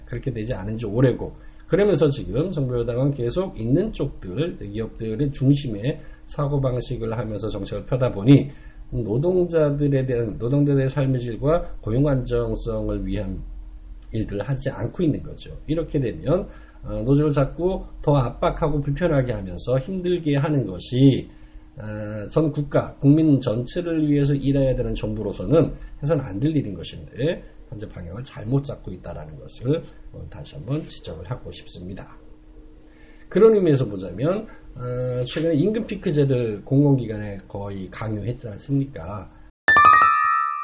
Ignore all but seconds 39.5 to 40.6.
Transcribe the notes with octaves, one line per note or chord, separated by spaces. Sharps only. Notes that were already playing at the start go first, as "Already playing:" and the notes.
A6
D6
D#6
A#6
E6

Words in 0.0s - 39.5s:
그렇게 되지 않은 지 오래고 그러면서 지금 정부 여당은 계속 있는 쪽들 대기업들의 중심에 사고 방식을 하면서 정책을 펴다 보니 노동자들에 대한 노동자들의 삶의 질과 고용 안정성을 위한 일들을 하지 않고 있는 거죠. 이렇게 되면 어, 노조를 자꾸 더 압박하고 불편하게 하면서 힘들게 하는 것이 어, 전 국가, 국민 전체를 위해서 일해야 되는 정부로서는 해서는 안 될 일인 것인데 현재 방향을 잘못 잡고 있다는 것을 다시 한번 지적을 하고 싶습니다. 그런 의미에서 보자면 어, 최근에 임금 피크제를 공공기관에 거의 강요했지 않습니까?